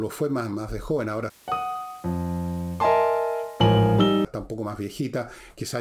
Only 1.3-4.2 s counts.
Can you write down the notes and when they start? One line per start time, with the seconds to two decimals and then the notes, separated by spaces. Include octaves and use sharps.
1.48 F#5 D#6
2.04 F2
2.80 A#4 D#5 E5 G#5 A5 C6
3.60 A1 G#2 F3 A#4 G#5 F#7
3.98 G3 D#4 E6 G7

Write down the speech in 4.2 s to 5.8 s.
está un poco más viejita, quizá